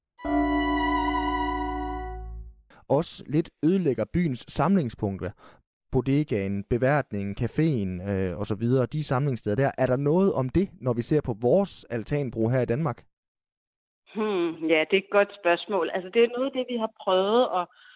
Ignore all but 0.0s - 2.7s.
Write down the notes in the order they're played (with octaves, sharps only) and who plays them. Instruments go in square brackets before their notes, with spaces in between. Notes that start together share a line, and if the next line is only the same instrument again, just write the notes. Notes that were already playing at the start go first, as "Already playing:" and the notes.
[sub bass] A1 [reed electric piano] D4 E5 F5 [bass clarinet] F#4 [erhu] B5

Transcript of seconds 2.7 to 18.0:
også lidt ødelægger byens samlingspunkter, bodegaen, beværtningen, caféen øh, og så videre, de samlingssteder der. Er der noget om det, når vi ser på vores altanbrug her i Danmark? Hmm, ja, det er et godt spørgsmål. Altså, det er noget af det, vi har prøvet at